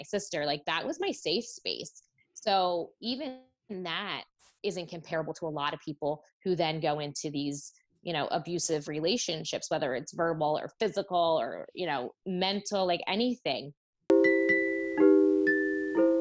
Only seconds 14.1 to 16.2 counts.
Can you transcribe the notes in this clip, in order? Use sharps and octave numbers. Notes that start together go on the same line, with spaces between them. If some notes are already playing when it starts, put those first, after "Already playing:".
Already playing: E4 G4 C5
B6
B6
D#4 G4 B4
A6
E4 A4 C5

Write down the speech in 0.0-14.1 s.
sister. Like that was my safe space. So even that isn't comparable to a lot of people who then go into these you know abusive relationships whether it's verbal or physical or you know mental like anything